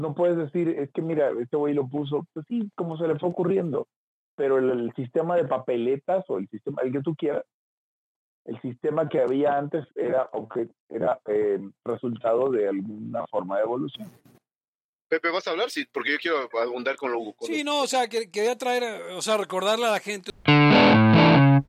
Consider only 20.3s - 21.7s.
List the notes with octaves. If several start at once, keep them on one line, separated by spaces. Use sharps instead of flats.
D3
G#3 B3 D4
A2
E3 A3 D4
C#3